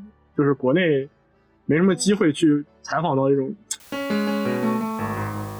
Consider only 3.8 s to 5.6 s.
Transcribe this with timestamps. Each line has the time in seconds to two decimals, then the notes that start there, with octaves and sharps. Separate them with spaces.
3.92 C#4
4.10 G#3
4.27 C#4
4.45 B2
4.63 A3
4.81 A3
4.98 G#1
5.17 G#2
5.33 G#1